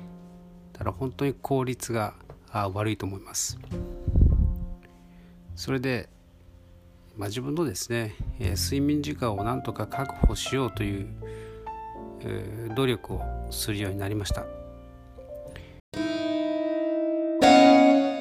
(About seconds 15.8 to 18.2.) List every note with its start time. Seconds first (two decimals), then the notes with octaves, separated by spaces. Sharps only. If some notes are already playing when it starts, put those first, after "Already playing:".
15.94 D#4 E4
17.42 B3 C#4 C#5 D#5 F5 F#5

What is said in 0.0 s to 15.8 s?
だから本当に効率が悪いと思います。それで、まあ、自分のですね、えー、睡眠時間をなんとか確保しようという、えー、努力をするようになりました